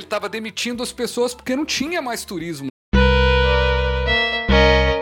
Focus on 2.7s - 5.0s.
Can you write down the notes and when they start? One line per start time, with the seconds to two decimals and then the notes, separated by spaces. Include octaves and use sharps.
2.93 C2 A#4 B4
3.45 D5
4.06 A#3 E5
4.49 C2 C#4 A#4 D#5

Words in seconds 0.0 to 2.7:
ele estava demitindo as pessoas porque não tinha mais turismo